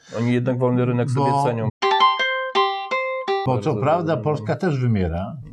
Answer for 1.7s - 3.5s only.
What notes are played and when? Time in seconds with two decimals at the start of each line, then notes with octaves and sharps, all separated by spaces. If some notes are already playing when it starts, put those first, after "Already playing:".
1.82 G4 C6
1.91 A5
2.00 C6
2.19 C5
2.55 G4 C6
2.91 C5
3.28 G4